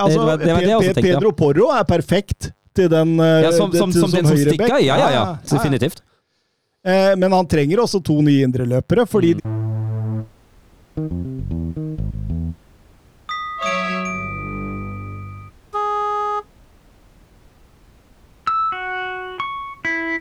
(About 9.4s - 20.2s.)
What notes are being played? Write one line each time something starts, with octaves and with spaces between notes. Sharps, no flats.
A2
D#3
F2
C3
F#1
E2
D#3
G#1
G#1
E2
D#6 B6
F#3 C#5 E5 D#6 D7
G1 G2 D7
G#4
E6
F#4
C#6
E4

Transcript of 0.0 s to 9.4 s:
Altså, det var- det var det. Pedro Porro er perfekt til den eh, Ja, som, som, som, som den som høyrebekk. stikker? Ja, ja, ja. ja. Definitivt. Eh, Men han trenger også to nye indreløpere, fordi Mm.